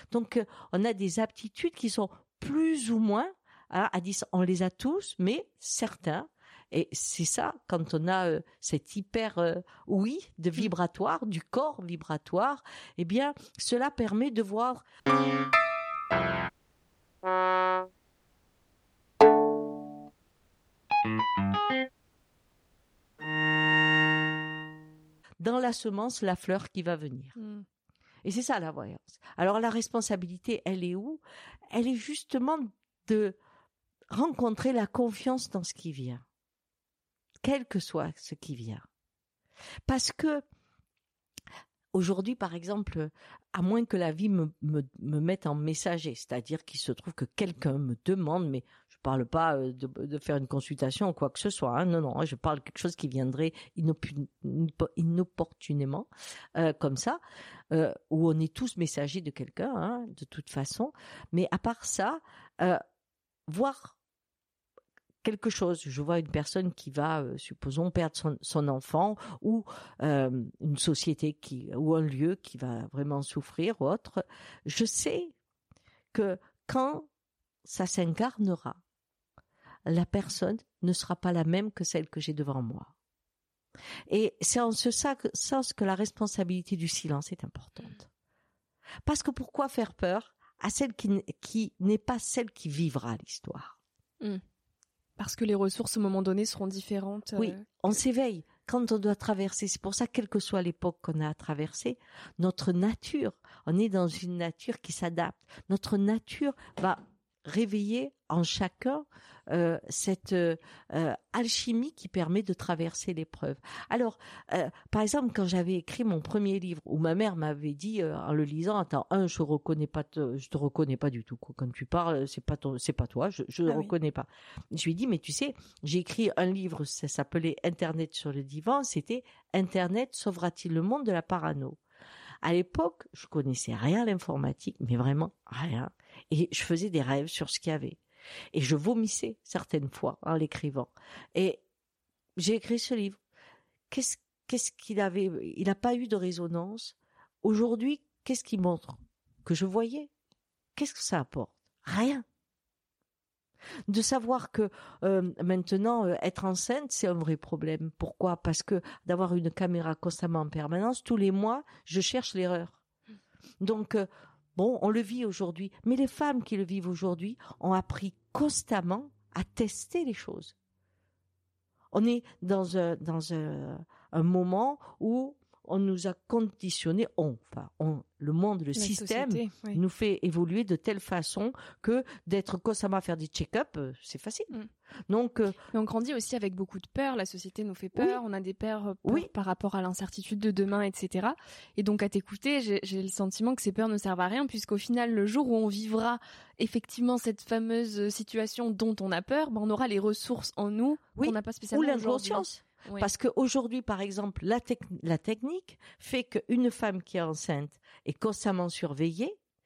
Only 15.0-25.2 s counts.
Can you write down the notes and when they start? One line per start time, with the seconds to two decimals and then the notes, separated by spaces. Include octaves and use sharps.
15.06 C#3 C4 D6
15.53 E5 D#6 E6 A6 C7 D7
16.11 C2 F2 E5
17.25 F#3
19.21 D3 A3
20.91 G#5
21.05 A2
21.19 B5
21.37 G2
21.54 G#4
21.70 C4
23.24 D#3 A#5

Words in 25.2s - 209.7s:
dans la semence la fleur qui va venir. Mm. Et c'est ça la voyance. Alors la responsabilité, elle est où? Elle est justement de rencontrer la confiance dans ce qui vient, quel que soit ce qui vient. Parce que Aujourd'hui, par exemple, à moins que la vie me, me, me mette en messager, c'est-à-dire qu'il se trouve que quelqu'un me demande, mais je parle pas euh, de, de, faire une consultation ou quoi que ce soit, hein, non, non, je parle quelque chose qui viendrait inopportunément, euh, comme ça, euh, où on est tous messagers de quelqu'un, hein, de toute façon. Mais à part ça, euh, voir quelque chose. Je vois une personne qui va, euh, supposons, perdre son, enfant ou euh, une société qui ou un lieu qui va vraiment souffrir ou autre. Je sais que quand ça s'incarnera, la personne ne sera pas la même que celle que j'ai devant moi. Et c'est en ce sens que la responsabilité du silence est importante. Parce que pourquoi faire peur à celle qui, n'est pas celle qui vivra l'histoire? Hmm. Parce que les ressources au moment donné seront différentes. Oui, euh, on s'éveille quand on doit traverser. C'est pour ça, quelle que soit l'époque qu'on a à traverser, notre nature, on est dans une nature qui s'adapte. Notre nature va réveiller en chacun euh, cette euh, alchimie qui permet de traverser l'épreuve. Alors, euh, par exemple, quand j'avais écrit mon premier livre, où ma mère m'avait dit en le lisant, attends, un, je reconnais pas, te, je te reconnais pas du tout. Quoi. Quand tu parles, c'est pas ton, c'est pas toi, je, je ah reconnais pas. Je lui ai dit, mais tu sais, j'ai écrit un livre, ça s'appelait Internet sur le divan. C'était Internet sauvera-t-il le monde de la parano? À l'époque, je connaissais rien à l'informatique, mais vraiment rien. Et je faisais des rêves sur ce qu'il y avait. Et je vomissais certaines fois en l'écrivant. Et j'ai écrit ce livre. Qu'est-ce qu'est-ce qu'il avait Il n'a pas eu de résonance. Aujourd'hui, qu'est-ce qu'il montre Que je voyais? Qu'est-ce que ça apporte? Rien de savoir que euh, maintenant euh, être enceinte c'est un vrai problème. Pourquoi? Parce que d'avoir une caméra constamment en permanence, tous les mois, je cherche l'erreur. Donc euh, bon, on le vit aujourd'hui, mais les femmes qui le vivent aujourd'hui ont appris constamment à tester les choses. On est dans un dans un, un moment où on nous a conditionné, on, enfin, on, le monde, le système nous fait évoluer de telle façon que d'être constamment à faire des check-up, euh, c'est facile. Mm. Donc, euh, on grandit aussi avec beaucoup de peur. La société nous fait peur. On a des peurs, euh, par rapport à l'incertitude de demain, etc. Et donc, à t'écouter, j'ai le sentiment que ces peurs ne servent à rien, puisqu'au final, le jour où on vivra effectivement cette fameuse situation dont on a peur, ben, on aura les ressources en nous qu'on n'a pas spécialement. Ou l'inconscience. Parce qu'aujourd'hui, par exemple, la, la technique fait qu'une femme qui est enceinte est constamment surveillée,